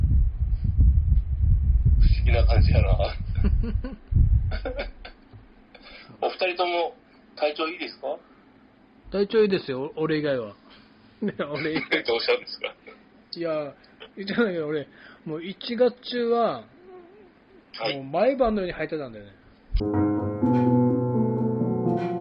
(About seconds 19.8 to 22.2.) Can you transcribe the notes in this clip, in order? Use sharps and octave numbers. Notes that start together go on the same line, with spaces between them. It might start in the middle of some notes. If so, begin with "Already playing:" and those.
Already playing: G#2 G#3
G#2
G#2
B2
B2
B2
A3
A3
F#3
F3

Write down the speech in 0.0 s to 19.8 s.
不思議な感じやな。お二人とも体調いいですか？体調いいですよ、俺以外は。ね、俺以外。どうしたんですか？いや、言ってないけど、俺、もう1月中は、はい。もう毎晩のように入ってたんだよね。